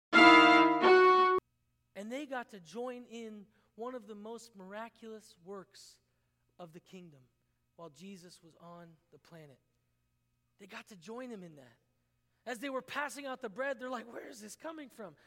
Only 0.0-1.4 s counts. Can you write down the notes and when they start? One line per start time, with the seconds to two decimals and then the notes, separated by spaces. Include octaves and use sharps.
0.15 D#3 E4 F5
0.82 F#4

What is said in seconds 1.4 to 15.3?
And they got to join in one of the most miraculous works of the kingdom while Jesus was on the planet. They got to join him in that. As they were passing out the bread, they're like, Where is this coming from?